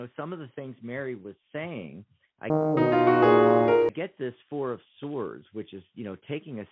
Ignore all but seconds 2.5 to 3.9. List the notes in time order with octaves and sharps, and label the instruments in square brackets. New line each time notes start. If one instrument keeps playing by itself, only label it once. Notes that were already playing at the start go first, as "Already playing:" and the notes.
Already playing: [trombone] D#3
[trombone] B2 [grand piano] D#4
[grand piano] F4
F#4
[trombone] A#2 [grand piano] G#4
[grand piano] A#4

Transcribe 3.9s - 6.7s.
get this Four of Swords, which is you know taking a